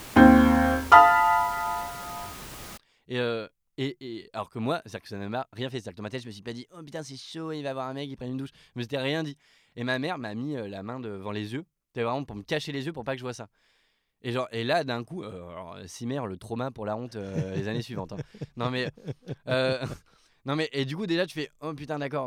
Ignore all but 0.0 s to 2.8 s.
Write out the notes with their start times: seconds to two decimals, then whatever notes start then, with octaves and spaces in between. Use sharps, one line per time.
0.16 D#2 C4
0.92 F5 A5 B5 D#6 F6